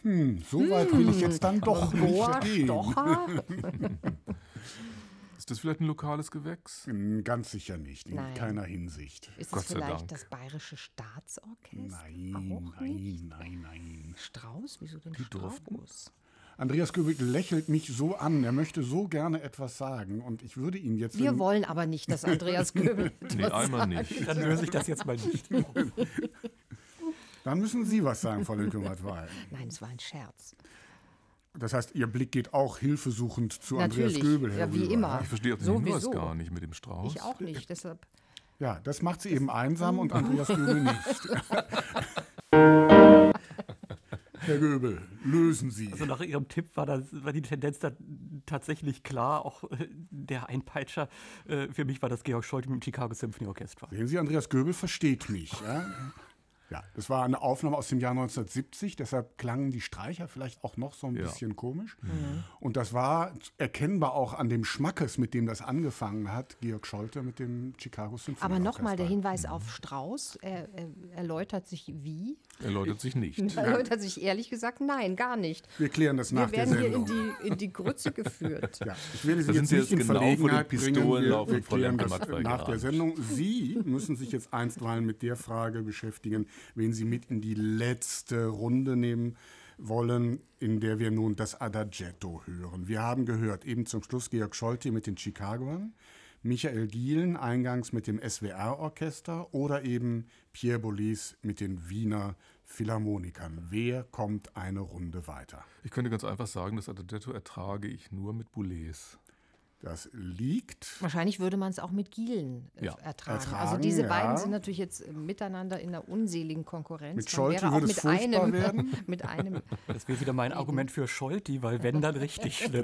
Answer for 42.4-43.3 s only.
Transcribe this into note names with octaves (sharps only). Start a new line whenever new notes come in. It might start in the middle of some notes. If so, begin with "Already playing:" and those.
D#3
G3 A#3 D#4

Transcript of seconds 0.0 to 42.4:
Hm, so weit will ich jetzt dann doch Boah, nicht Stocher? Ist das vielleicht ein lokales Gewächs? Hm, ganz sicher nicht, in Nein. keiner Hinsicht. Ist es vielleicht das Bayerische Staatsorchester? Nein, nein, nein, nein. Strauß? Wieso denn Die Strauß? Andreas Göbel lächelt mich so an. Er möchte so gerne etwas sagen. Und ich würde ihm jetzt. Wir wollen aber nicht, dass Andreas Göbel. nee, einmal nicht. Dann löse ich das jetzt mal nicht. Dann müssen Sie was sagen, Frau Lünke-Mattweil. Nein, es war ein Scherz. Das heißt, Ihr Blick geht auch hilfesuchend zu Natürlich. Andreas Göbel herüber. Ja, wie immer. Ich verstehe auch den Hinweis gar nicht mit dem Strauß. Ich auch nicht, deshalb. Ja, das macht sie eben einsam und Andreas Göbel nicht.